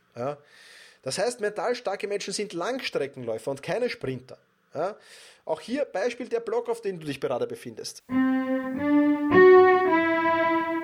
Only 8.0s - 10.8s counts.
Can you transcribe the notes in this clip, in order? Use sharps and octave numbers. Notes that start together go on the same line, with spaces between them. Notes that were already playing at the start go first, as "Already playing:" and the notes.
C4
D4
F#4
E4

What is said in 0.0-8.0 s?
Ja. Das heißt, mental starke Menschen sind Langstreckenläufer und keine Sprinter. Ja, auch hier Beispiel der Blog, auf dem du dich gerade befindest.